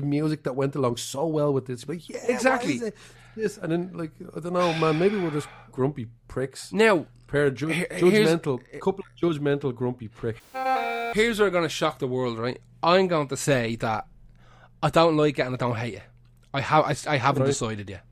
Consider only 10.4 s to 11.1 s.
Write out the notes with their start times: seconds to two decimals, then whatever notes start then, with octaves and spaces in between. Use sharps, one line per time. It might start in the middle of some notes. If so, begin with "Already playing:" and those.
10.55 C4
10.65 C4
10.76 A#3